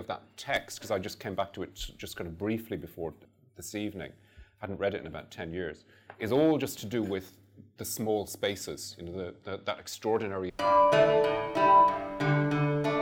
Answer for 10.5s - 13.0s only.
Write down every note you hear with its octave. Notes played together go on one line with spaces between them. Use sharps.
G2 D5
E3 A3
A2
G3 E4
G2
D3 G3
D3
A3 D4